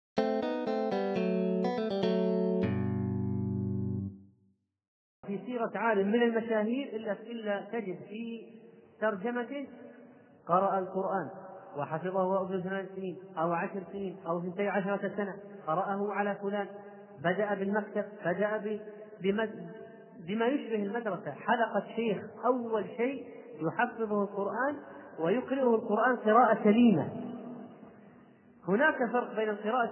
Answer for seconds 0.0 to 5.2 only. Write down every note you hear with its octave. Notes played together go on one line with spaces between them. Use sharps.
A3 C4
B3 D#4
A3 C4
G3 B3
F#3 A3
B3
A3
G3
F#3 A3
G2 B2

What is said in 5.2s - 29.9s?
في سيرة عالم من المشاهير إلا إلا تجد في ترجمته قرأ القرآن وحفظه وهو ثمان سنين أو عشر سنين أو اثنتي عشرة سنة. قرأه على فلان. بدأ بالمكتب بدأ بما يشبه المدرسة. حلقة شيخ أول شيء يحفظه القرآن ويقرئه القرآن قراءة سليمة. هناك فرق بين القراءة